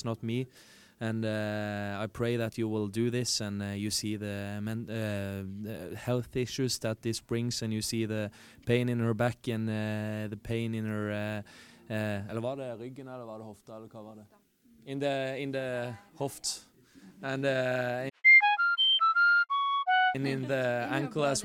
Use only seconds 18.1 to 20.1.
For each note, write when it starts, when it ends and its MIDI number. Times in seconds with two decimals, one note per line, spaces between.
18.25 18.40 96
18.42 18.56 80
18.58 18.74 89
18.78 18.99 103
19.00 19.14 88
19.15 19.42 89
19.50 19.82 85
19.87 20.10 78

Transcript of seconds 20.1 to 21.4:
in in the ankle as